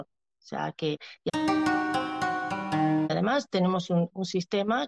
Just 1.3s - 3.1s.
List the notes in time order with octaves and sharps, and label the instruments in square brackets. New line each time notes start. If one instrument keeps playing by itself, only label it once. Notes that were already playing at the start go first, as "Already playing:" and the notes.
[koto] D#4
G4
F#4
C4
F#4
G3
D#3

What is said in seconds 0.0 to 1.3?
O sea que, y